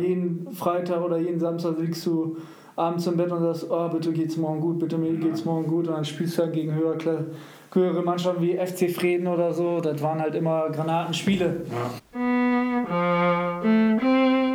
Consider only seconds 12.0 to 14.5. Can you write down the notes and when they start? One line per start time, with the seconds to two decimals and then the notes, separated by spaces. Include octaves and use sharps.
12.17 B3
12.88 F3
13.62 A3
14.01 C4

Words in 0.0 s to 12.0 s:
jeden Freitag oder jeden Samstag liegst du abends im Bett und sagst, oh, bitte geht's morgen gut, bitte mir geht's morgen gut. Und dann spielst du halt gegen höher, höhere Mannschaften wie FC Frieden oder so. Das waren halt immer Granatenspiele.